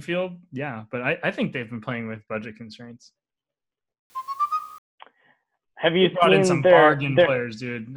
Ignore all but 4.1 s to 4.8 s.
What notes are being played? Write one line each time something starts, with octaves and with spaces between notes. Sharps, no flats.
C6
C#6
D6
D#6